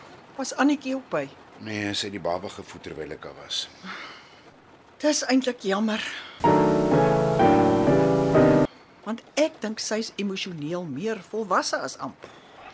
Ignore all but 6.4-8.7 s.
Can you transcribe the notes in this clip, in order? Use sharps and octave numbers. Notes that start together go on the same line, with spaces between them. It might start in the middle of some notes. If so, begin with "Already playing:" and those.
D#3 F#3 A3 D4 A#5
C#3 E3 A3 C#4 G#5
A2 F#3 A#3 D4 G5
C#3 E3 G3 D5
C3 D#3 G3 B3 D4 D#5